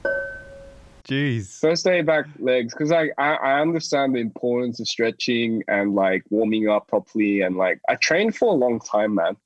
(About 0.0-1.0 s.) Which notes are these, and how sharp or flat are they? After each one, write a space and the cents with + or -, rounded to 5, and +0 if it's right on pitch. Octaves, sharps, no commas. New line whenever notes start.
C#5 -15